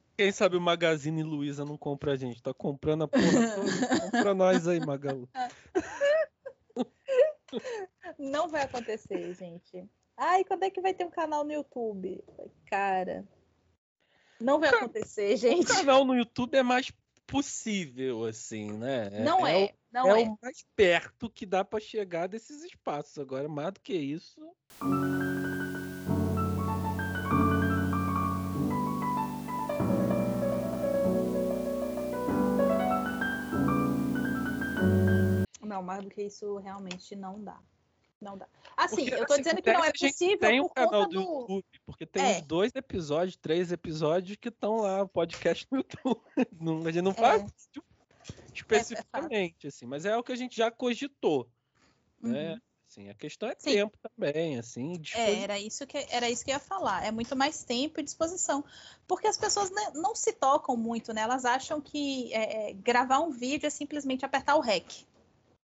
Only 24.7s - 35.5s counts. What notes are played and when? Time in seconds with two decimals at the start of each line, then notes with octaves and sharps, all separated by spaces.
24.81 F#2 C#3 F#3 D6
24.92 E6
25.03 F#6
25.13 F#6
25.20 G6
25.28 F#6
25.37 G6
25.44 F#6
25.53 G6
25.60 F#6
25.75 F#6
26.06 F#1 F#2 D3 A3
26.37 E6
26.58 C#6
26.68 A5
26.84 A5
26.99 G6
27.15 F#6
27.25 C#6
27.31 F#1 F#2 D3 A3 D6
27.41 D6
27.51 F#6
27.62 G6
27.70 E6
27.77 F#6
27.93 D6
28.08 C#6
28.16 D6
28.23 C#6
28.55 D2 D3 G3 B3
28.70 B5
28.86 C#6
29.02 B5
29.17 A5
29.48 B5
29.59 A5
29.69 D5
29.79 B1 A2 G3 B3 D5
29.90 C#5
30.00 C#5
30.10 D5
30.42 C#5
30.52 D5
30.62 E5
30.73 D5
30.83 C#5
30.94 C#5
31.04 B1 B2 F#3 A3
31.14 C#5
31.24 B4
31.35 C#5
31.50 D5
31.66 C#5
31.82 D5
31.97 D5
32.13 B4
32.28 D2 D3 G3 B3 B4
32.59 C#5
32.69 E5
32.79 F#5
32.91 E6
33.06 F#6
33.21 G6
33.32 G6
33.52 E1 E2 C#3 G3 B3 E6
33.68 D6
34.15 F#6
34.25 G6
34.35 E6
34.46 F#6
34.61 G6
34.77 G1 G2 F#3 A3 F#6
35.07 G6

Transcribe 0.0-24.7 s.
Quem sabe o Magazine Luiza não compra a gente. Tá comprando a porra toda. Compra nós aí, Magalu. Não vai acontecer, gente. Ai, quando é que vai ter um canal no YouTube? Cara, não vai acontecer, gente. O canal no YouTube é mais possível, assim, né? É, não é. é, não é, é, o mais perto que dá para chegar desses espaços. Agora, mais do que isso.